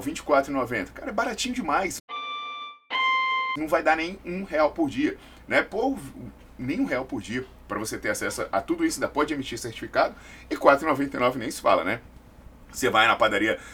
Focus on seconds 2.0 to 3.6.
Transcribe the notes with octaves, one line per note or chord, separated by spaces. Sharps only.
D6
C6